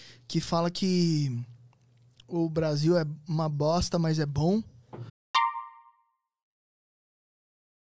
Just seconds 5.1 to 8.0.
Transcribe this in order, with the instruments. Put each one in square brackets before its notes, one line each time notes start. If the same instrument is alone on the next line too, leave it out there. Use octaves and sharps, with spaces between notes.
[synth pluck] A#5 C6 D6